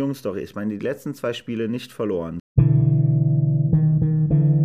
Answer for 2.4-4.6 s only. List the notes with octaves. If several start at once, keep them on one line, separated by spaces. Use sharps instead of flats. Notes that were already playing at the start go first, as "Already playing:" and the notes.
B2 D3 E3
D#3
D#3
D3 E3